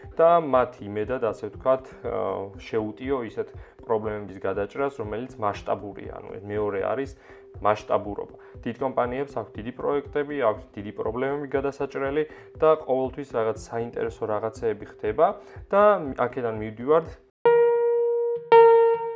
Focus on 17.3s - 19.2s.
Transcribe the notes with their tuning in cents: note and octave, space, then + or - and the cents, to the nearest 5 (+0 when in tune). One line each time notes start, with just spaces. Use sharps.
A#4 +20
A#4 -25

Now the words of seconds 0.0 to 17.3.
და მათ იმედად ასე ვთქვათ შეუტიო ისეთ პრობლემების გადაჭრას, რომელიც მასშტაბურია. ანუ მეორე არის მასშტაბურობა. დიდ კომპანიებს აქვს დიდი პროექტები, აქვს დიდი პრობლემები გადასაჭრელი და ყოველთვის რაღაც საინტერესო რაღაცეები ხდება და აქედან მივდივართ